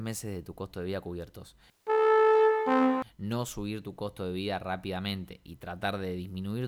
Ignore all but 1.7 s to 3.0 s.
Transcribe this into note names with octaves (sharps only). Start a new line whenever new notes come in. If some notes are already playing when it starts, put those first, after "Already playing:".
A4
C4